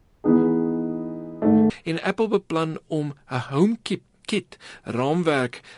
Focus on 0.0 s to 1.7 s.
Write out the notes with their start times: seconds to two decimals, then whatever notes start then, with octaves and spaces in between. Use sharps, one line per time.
0.24 E3 B3 D#4 G#4
1.42 G#2 D#3 A3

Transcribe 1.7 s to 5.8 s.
en Apple beplan om 'n HomeKit kit raamwerk